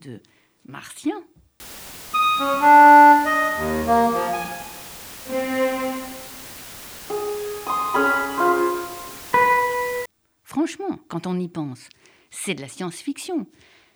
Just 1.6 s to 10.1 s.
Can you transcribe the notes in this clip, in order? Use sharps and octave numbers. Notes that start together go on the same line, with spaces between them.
D#6
C#4
D4
D#5
D#2
A#3
F3
G#5
C4
G#4
C6 D#6
C#4 G#4 B5
F4 C5
B4